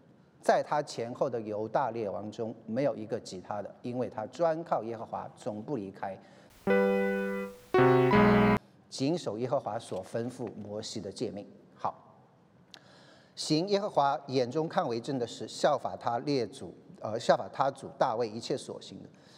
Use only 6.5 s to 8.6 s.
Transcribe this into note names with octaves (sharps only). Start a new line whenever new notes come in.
G3 B4
C3 F#4
B1 G#3 B5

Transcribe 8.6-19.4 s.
谨守耶和华所吩咐摩西的诫命。行耶和华眼中看为正的事，效法他列祖，呃，效法他主大卫一切所行的。